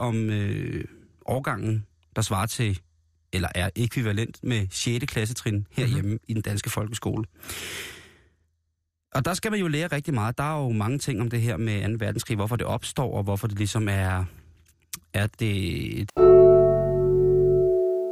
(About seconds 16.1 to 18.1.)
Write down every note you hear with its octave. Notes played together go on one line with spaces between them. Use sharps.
F#1 A3 F#4 E6